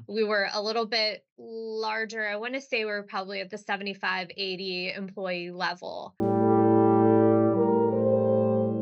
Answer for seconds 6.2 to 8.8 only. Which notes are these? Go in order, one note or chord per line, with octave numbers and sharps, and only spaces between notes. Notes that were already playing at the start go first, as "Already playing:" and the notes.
Already playing: A2 G3
A4
A2 G3 A#4
C5